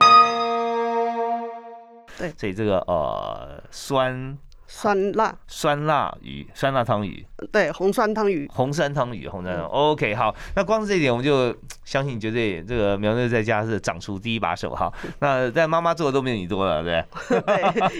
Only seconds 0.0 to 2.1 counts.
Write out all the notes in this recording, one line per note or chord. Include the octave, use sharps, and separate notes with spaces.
A#3 D#6